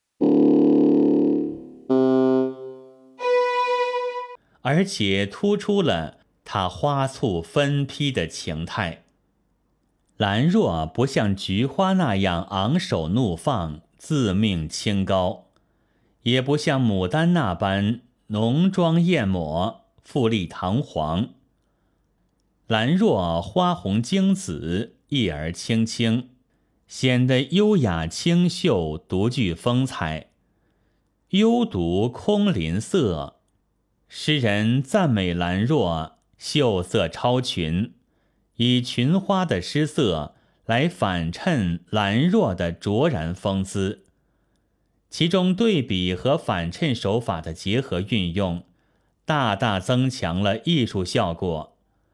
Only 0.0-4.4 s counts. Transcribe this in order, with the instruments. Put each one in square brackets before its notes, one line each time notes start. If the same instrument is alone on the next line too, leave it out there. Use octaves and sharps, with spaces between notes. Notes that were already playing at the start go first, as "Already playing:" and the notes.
[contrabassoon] D1
C3
[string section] B4